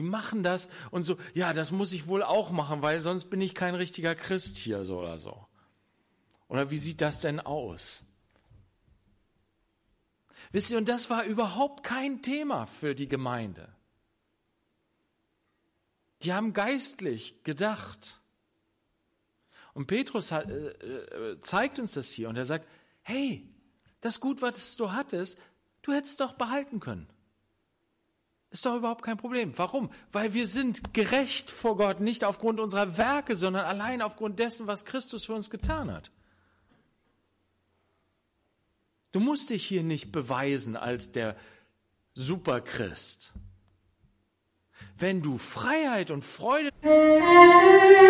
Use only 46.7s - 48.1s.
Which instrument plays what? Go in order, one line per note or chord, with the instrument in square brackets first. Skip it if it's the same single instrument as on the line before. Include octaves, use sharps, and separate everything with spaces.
[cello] D#4
F4
G4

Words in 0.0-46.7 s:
die machen das und so, ja, das muss ich wohl auch machen, weil sonst bin ich kein richtiger Christ hier so oder so. Oder wie sieht das denn aus? Wisst ihr, und das war überhaupt kein Thema für die Gemeinde. Die haben geistlich gedacht. Und Petrus hat, äh, äh, zeigt uns das hier und er sagt, hey, das Gut, was du hattest, du hättest doch behalten können. Ist doch überhaupt kein Problem. Warum? Weil wir sind gerecht vor Gott, nicht aufgrund unserer Werke, sondern allein aufgrund dessen, was Christus für uns getan hat. Du musst dich hier nicht beweisen als der Superchrist. Wenn du Freiheit und Freude